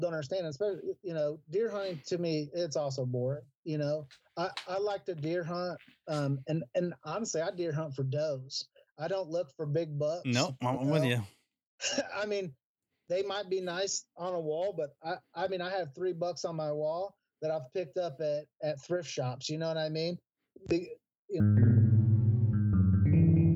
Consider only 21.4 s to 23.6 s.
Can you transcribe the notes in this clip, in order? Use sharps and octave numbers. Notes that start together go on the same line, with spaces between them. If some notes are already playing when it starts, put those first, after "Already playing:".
Already playing: G#2
B2
A2
G#2
F#2
G#2
D3
E3
E3